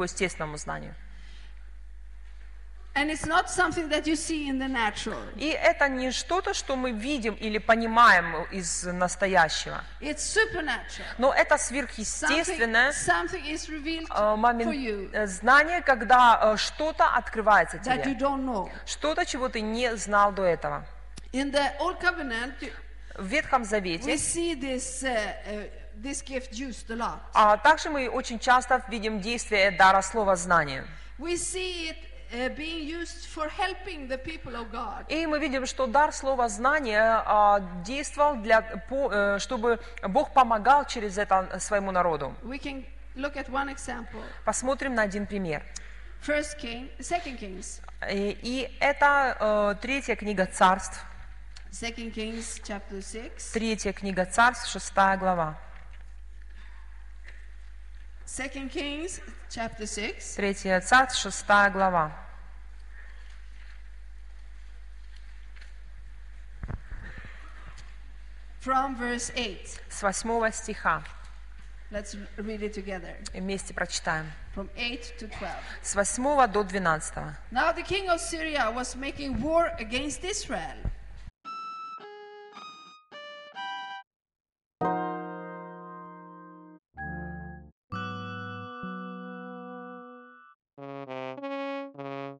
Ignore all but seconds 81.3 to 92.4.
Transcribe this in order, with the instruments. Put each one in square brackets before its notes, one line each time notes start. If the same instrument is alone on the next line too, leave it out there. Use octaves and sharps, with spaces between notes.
[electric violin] E6
G#4
D#6
D5
G5 B5
[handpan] F3 A#4 [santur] D#4 C5 [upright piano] F#5
[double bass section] D2 F3 [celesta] G5 G#6
[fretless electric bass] G#2 F#3 [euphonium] B3 [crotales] D6 E6 F#6
[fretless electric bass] F#3
[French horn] C#3
C3
C#4
C#3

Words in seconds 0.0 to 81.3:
естественному знанию. And it's not something that you see in the natural. И это не что-то, что мы видим или понимаем из настоящего. It's supernatural. Но это Something, сверхъестественное something is revealed э, for момент- you э, знание, когда э, что-то открывается that you тебе. don't know. Что-то, чего ты не знал до этого. In the Old Covenant, В Ветхом we Завете see this, uh, uh, this gift used a lot. а также мы очень часто видим действие дара слова знания. We see it uh. И мы видим, что дар слова знания а, действовал, для, э, чтобы Бог помогал через это своему народу. Посмотрим на один пример. First King, Second Kings, И, и это э, третья книга царств, Second Kings chapter 6. третья книга царств, шестая глава. Second Kings chapter 6. Третья царств, шестая глава. From verse 8. С восьмого стиха. Let's read it together. И Вместе прочитаем. From 8 to 12. С восьмого до двенадцатого. Now the king of Syria was making war against Israel.